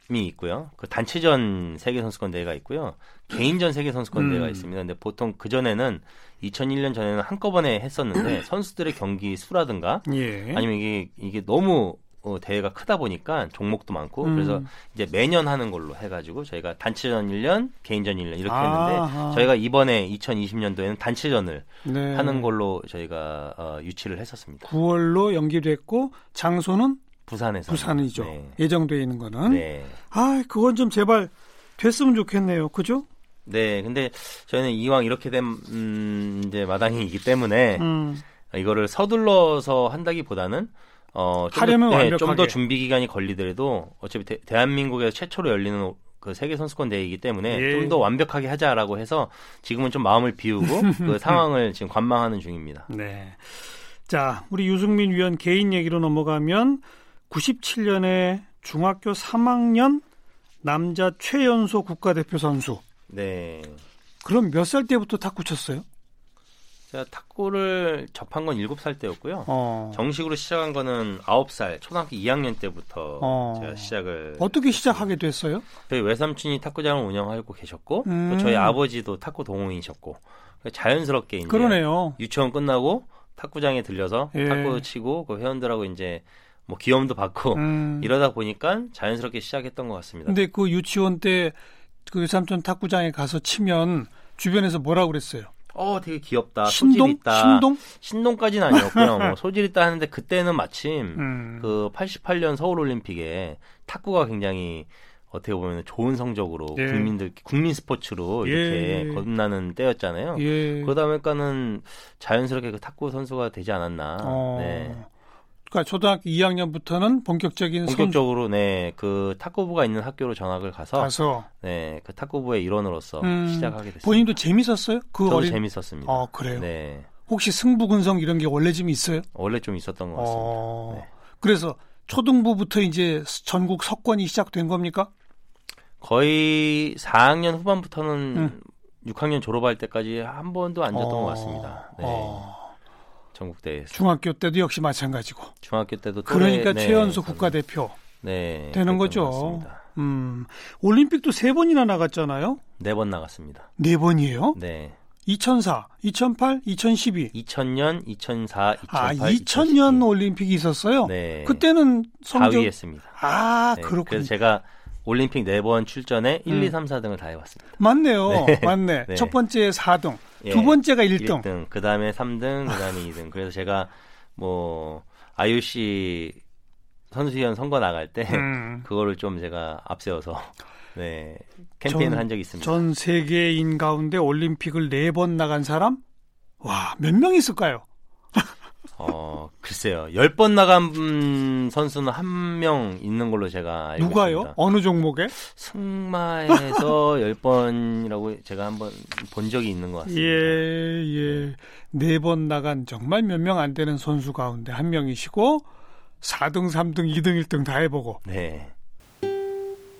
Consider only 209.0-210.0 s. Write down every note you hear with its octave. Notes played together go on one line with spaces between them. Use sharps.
G4